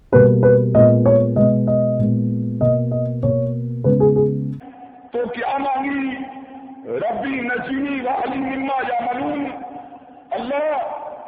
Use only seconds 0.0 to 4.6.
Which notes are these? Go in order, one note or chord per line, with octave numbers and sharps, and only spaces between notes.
B2 G3 A#3 B4
B4
A#2 G#3 B3 D#5
C#5
B2 G#3 B3 D#5
D#5
A#2 G#3 B3
B2 A#3 D#5
D#5
B2 A#3 C#5
C#3 G#3 B3 B4
G#4
G#4